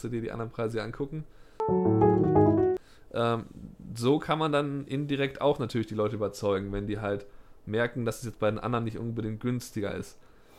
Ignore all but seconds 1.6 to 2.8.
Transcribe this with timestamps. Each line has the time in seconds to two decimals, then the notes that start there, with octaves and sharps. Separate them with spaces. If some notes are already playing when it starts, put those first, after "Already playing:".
Already playing: A4
1.69 F#3
1.85 A2
2.01 F#3 G#4
2.13 F#4
2.18 D#3
2.24 F#4
2.35 G#2 G#4
2.46 E4
2.57 F#4